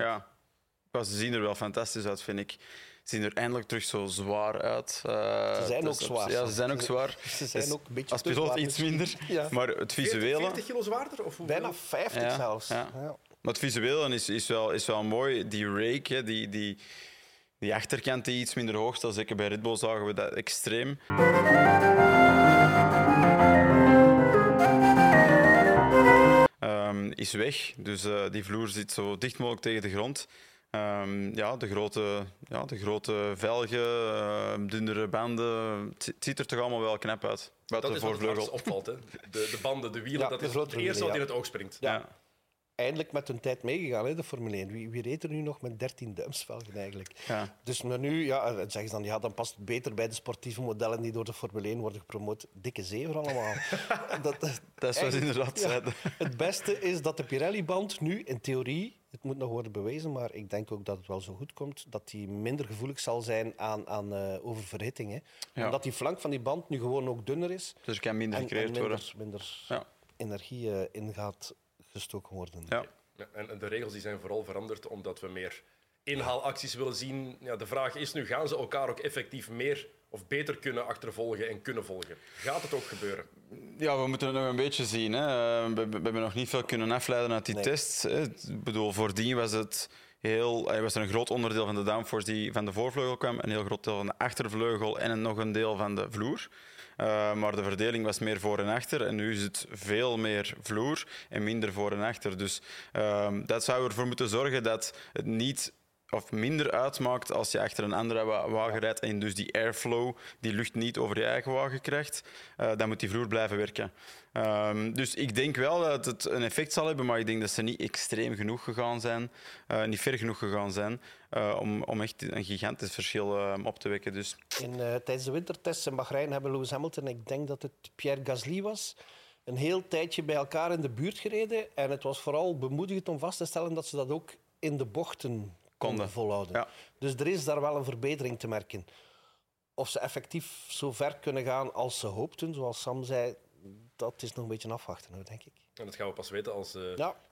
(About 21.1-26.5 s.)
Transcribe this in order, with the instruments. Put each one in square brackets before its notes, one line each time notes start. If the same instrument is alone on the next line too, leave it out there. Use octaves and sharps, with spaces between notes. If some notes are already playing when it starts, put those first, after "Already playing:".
Already playing: [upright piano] G2 D3
[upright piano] F3 [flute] B4
[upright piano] G2 [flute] C5
[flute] D#5
[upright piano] D3 [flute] F5
[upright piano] G2 [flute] G5
[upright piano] G3 [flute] G5
[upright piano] F1 [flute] F5
[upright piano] F2
F1
D#3
G#1
G2
[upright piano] G#1 [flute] F5
[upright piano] D3 [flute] G#5
[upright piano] F3 [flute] F5
[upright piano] F2 [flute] F5
[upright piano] G1 [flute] D#5
[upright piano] C3 [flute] C5
[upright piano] C4
D#3
[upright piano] C3 [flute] B4
[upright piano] G#3 [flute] G#4
[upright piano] C4
[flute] F5
[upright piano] C3 [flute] G5
[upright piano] C2 [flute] G5
[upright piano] F3 [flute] G5
[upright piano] D#2 [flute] D#5
[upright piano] D#3 [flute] D5
[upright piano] D#2 [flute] D#5
[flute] F5
[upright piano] G3 [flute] D5
[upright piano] C2
[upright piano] C3 [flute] C5
[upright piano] C2 [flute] B4
[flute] C5
[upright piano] D#3